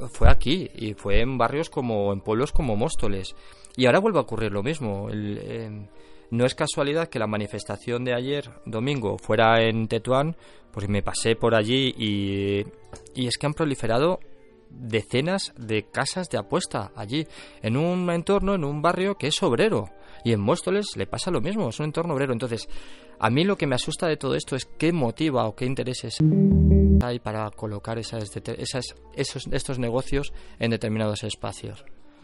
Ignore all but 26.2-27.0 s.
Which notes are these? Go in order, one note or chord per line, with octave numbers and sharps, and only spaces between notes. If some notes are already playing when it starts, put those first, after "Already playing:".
Already playing: D#3
G3
D#2
G3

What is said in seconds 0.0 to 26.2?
fue aquí y fue en barrios como en pueblos como Móstoles. Y ahora vuelve a ocurrir lo mismo. Em, no es casualidad que la manifestación de ayer domingo fuera en Tetuán porque me pasé por allí y, y es que han proliferado decenas de casas de apuesta allí, en un entorno, en un barrio que es obrero. Y en Móstoles le pasa lo mismo, es un entorno obrero. Entonces, a mí lo que me asusta de todo esto es qué motiva o qué intereses